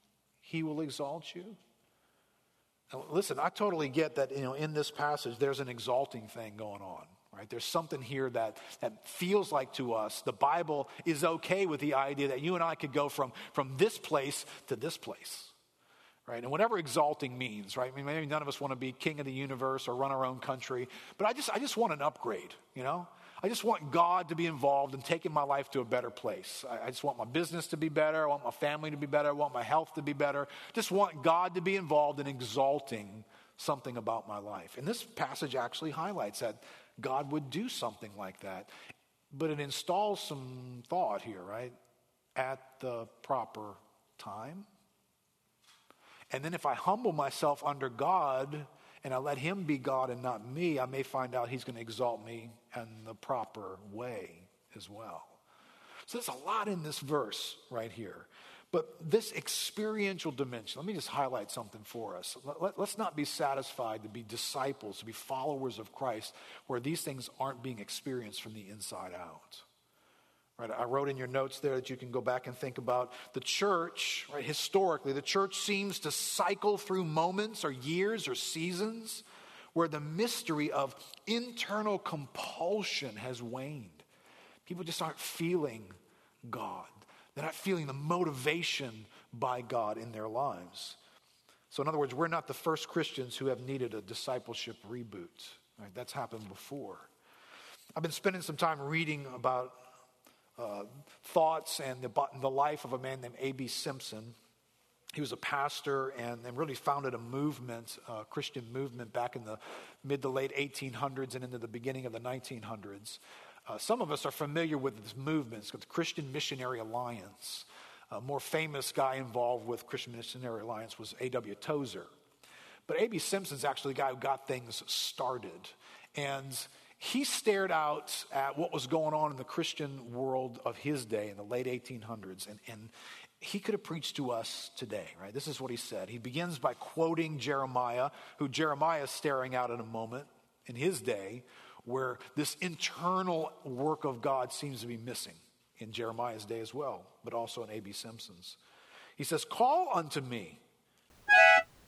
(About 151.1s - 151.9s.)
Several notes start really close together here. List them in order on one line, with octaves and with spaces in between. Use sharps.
G#5 F#5 E5